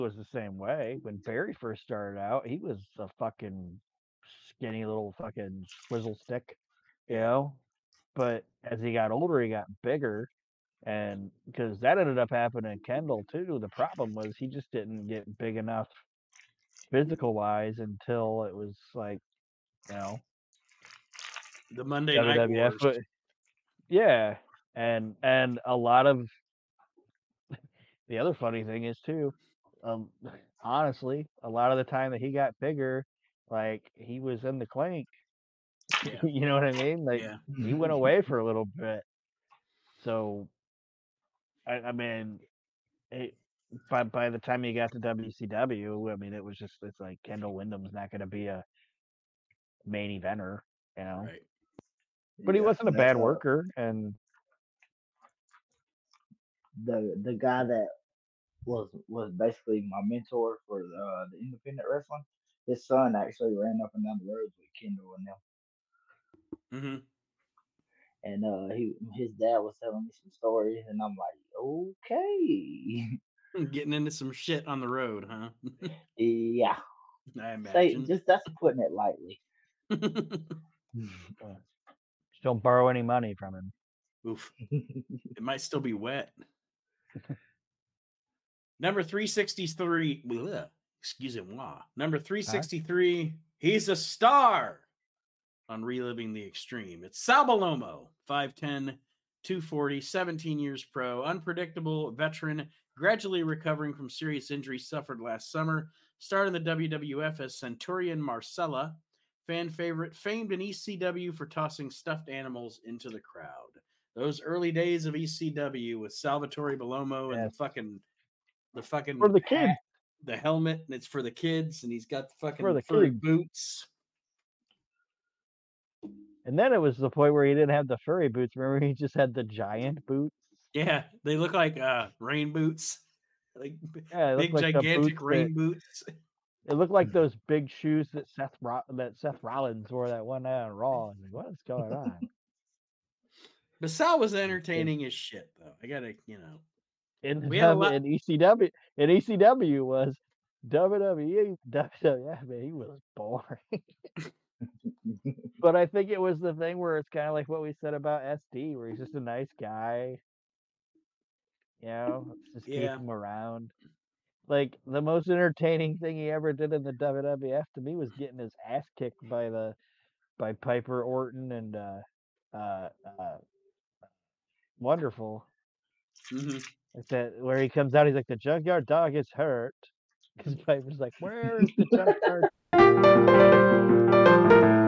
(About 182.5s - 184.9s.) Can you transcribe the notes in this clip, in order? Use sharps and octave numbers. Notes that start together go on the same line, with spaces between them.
F4
A#2 G4
G3
D5
A#2
C5
G3
D5
G3 C5
A#2
A#2
G3 D5
F3 C5
A2
A#4
A2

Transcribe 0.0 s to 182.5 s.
was the same way. When Barry first started out, he was a fucking skinny little fucking swizzle stick, you know. But as he got older, he got bigger, and because that ended up happening to Kendall too. The problem was he just didn't get big enough physical wise until it was like, you know, The Monday Night WWF. Wars. but- yeah, and and a lot of the other funny thing is too, um, honestly, a lot of the time that he got bigger, like he was in the clink. Yeah. you know what I mean? Like Yeah. he went away for a little bit. So, I, I mean, it, by by the time he got to WCW, I mean, it was just it's like Kendall Windham's not going to be a main eventer, you know. Right. But he wasn't a bad worker, and the the guy that was was basically my mentor for uh, the independent wrestling. His son actually ran up and down the roads with Kendall and them, hmm and uh, he his dad was telling me some stories, and I'm like, okay, Getting into some shit on the road, huh? yeah. I Say imagine. just that's putting it lightly. just don't borrow any money from him. Oof. It might still be wet. Number 363. bleh, Excuse moi. Number 363. He's a star on Reliving the Extreme. It's Sal Bellomo, 5'10, 240, 17 years pro, unpredictable veteran, gradually recovering from serious injuries suffered last summer. Started in the WWF as Centurion Marcella, fan favorite, famed in ECW for tossing stuffed animals into the crowd. Those early days of ECW with Salvatore Bellomo and the fucking the fucking For the kids. hat, the helmet, and it's for the kids, and he's got the fucking For the furry kids. boots. And then it was the point where he didn't have the furry boots. Remember, he just had the giant boots. Yeah, they look like uh rain boots, like Yeah, big looked like gigantic boots rain that- boots. It looked like those big shoes that Seth Ro- that Seth Rollins wore that one night on Raw. I was like, what is going on? But Sal was entertaining as shit, though. I gotta, you know. In, We had a lot- in ECW, in ECW was WWE, WWF. Man, he was boring. but I think it was the thing where it's kind of like what we said about SD, where he's just a nice guy. You know, just keep him around. Like the most entertaining thing he ever did in the WWF to me was getting his ass kicked by the by Piper Orton and uh uh uh wonderful. Mhm. Like that where he comes out, he's like the junkyard dog is hurt. Because Piper's like, Where is the junkyard